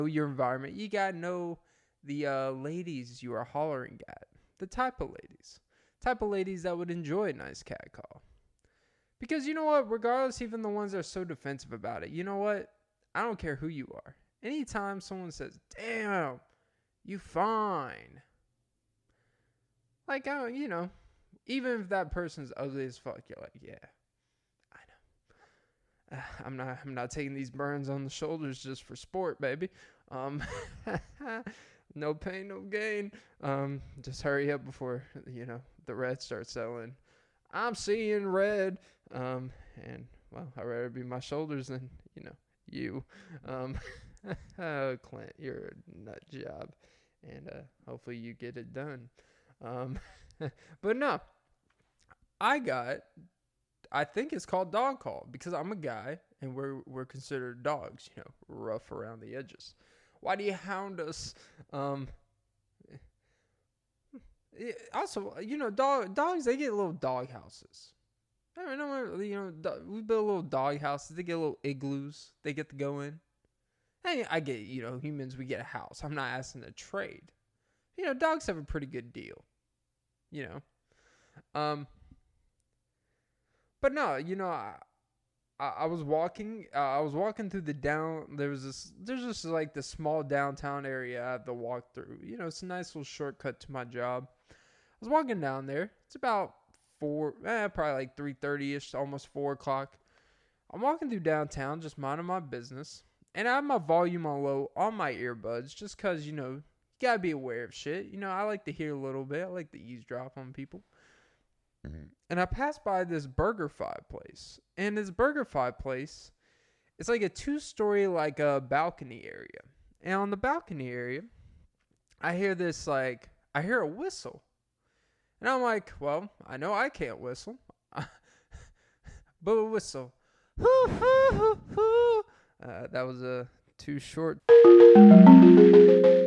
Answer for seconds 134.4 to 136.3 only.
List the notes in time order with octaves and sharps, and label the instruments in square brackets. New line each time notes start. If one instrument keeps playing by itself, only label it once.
[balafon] A#4
F4
A#4
G#3
F#3
C4
F4
G#4
G#4
C5
C5